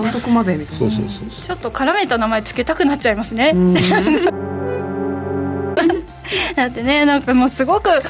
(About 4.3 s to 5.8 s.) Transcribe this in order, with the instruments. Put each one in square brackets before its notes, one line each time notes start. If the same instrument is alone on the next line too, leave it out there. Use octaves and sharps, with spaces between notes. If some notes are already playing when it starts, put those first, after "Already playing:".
Already playing: [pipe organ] F#2 C#3 G3
B4